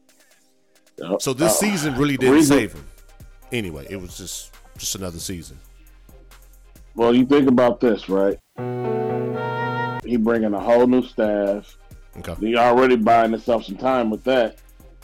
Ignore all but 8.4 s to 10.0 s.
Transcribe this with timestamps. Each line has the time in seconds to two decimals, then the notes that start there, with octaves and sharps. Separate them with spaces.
8.58 B2 F#4
8.84 A3
9.09 B2
9.36 B2 A#4
9.62 B2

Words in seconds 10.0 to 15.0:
He bringing a whole new staff. Okay. He already buying himself some time with that.